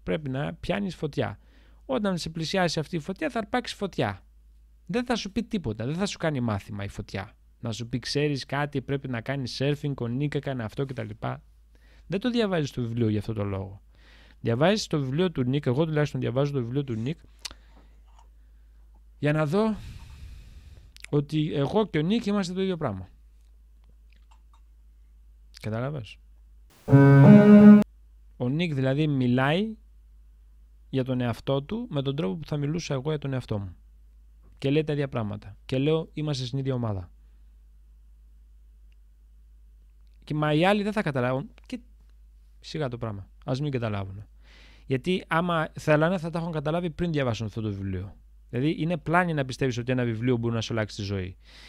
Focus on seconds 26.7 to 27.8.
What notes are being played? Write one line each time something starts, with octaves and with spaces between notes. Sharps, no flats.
C#3
G#3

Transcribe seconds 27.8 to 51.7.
Ο Νίκ δηλαδή μιλάει για τον εαυτό του με τον τρόπο που θα μιλούσα εγώ για τον εαυτό μου. Και λέει τα ίδια πράγματα. Και λέω είμαστε στην ίδια ομάδα. Και μα οι άλλοι δεν θα καταλάβουν. Και σιγά το πράγμα. Ας μην καταλάβουν. Γιατί άμα θέλανε θα τα έχουν καταλάβει πριν διαβάσουν αυτό το βιβλίο. Δηλαδή είναι πλάνη να πιστεύεις ότι ένα βιβλίο μπορεί να σου αλλάξει τη ζωή.